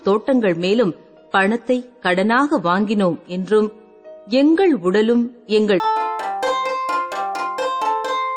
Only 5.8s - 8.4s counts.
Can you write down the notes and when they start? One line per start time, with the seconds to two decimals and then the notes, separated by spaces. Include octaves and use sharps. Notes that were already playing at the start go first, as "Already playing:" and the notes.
Already playing: A4
5.96 F4
6.19 G3
6.43 C5
6.65 C5
6.89 F4
7.12 G3
7.35 F4
7.58 C5
7.81 A4
8.04 C5